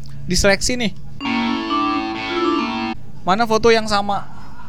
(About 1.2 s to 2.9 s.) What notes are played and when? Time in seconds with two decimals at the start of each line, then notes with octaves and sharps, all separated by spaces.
1.21 C#4
1.25 A2 A#3
1.48 C#4
1.70 D4
1.93 C#4
2.15 A2
2.29 F4
2.37 E4
2.44 D4
2.52 C#4
2.59 A#3